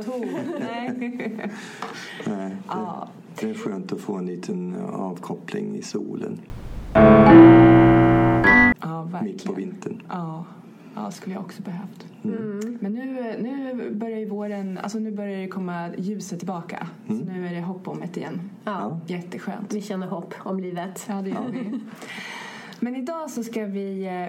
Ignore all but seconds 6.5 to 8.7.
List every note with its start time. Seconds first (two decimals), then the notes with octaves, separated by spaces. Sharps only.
6.95 D2 A2 G#3 E5
7.26 B1 C3 E4 G#5
8.44 G2 B3 G#6 B6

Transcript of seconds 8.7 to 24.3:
Ja, mitt på vintern. Ja. Ja, skulle jag också behövt. Mm. Men nu, nu börjar ju våren, alltså nu börjar det komma ljuset tillbaka. Mm. Så nu är det hopp om ett igen. Ja. Jätteskönt. Vi känner hopp om livet. Ja, det gör vi. Men idag så ska vi